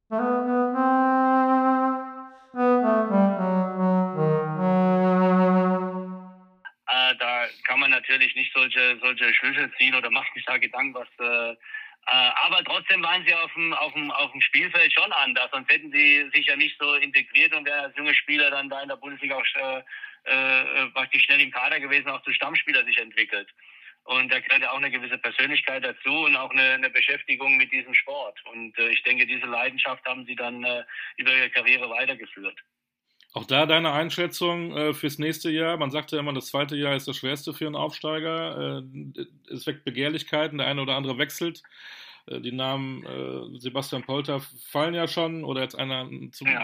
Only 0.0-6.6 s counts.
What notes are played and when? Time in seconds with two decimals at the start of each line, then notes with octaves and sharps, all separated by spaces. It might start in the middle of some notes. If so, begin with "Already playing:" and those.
0.12 A3
0.20 B3
0.46 B3
0.72 C4
2.56 B3
2.82 A3
3.09 G3
3.35 F#3
3.75 F#3
4.15 D#3
4.54 F#3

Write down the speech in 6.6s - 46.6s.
Äh, da kann man natürlich nicht solche solche Schlüsse ziehen oder macht sich da Gedanken, was. Äh, äh, aber trotzdem waren sie auf dem auf dem auf dem Spielfeld schon anders. Sonst hätten sie sich ja nicht so integriert und wären als junge Spieler dann da in der Bundesliga auch äh, äh, praktisch schnell im Kader gewesen, auch zu Stammspieler sich entwickelt. Und da gehört ja auch eine gewisse Persönlichkeit dazu und auch eine, eine Beschäftigung mit diesem Sport. Und äh, ich denke, diese Leidenschaft haben sie dann äh, über ihre Karriere weitergeführt. Auch da deine Einschätzung äh, fürs nächste Jahr. Man sagt ja immer, das zweite Jahr ist das schwerste für einen Aufsteiger. Äh, es weckt Begehrlichkeiten, der eine oder andere wechselt. Äh, die Namen äh, Sebastian Polter fallen ja schon oder jetzt einer zu ja.